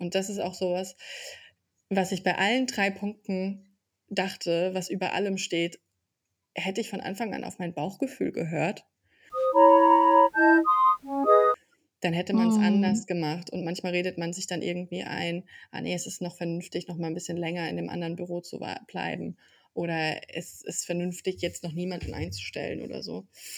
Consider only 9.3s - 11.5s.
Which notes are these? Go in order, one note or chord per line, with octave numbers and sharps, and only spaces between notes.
C5 D#6
E4 C#5 A#5 B5
E4 D#5 A5 G6
C6 D#6
C#4
G#4 B4 D#5 D#6